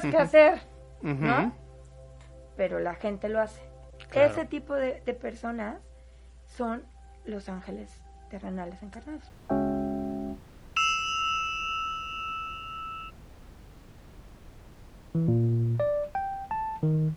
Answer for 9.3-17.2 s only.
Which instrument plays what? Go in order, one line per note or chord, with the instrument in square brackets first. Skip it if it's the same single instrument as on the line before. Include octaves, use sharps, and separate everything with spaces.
[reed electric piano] C#2 G#3 C#4 F#4 E5 G5
[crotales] E6 E7 F7
[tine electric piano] E3
A#2
D5
G5
A5
D#3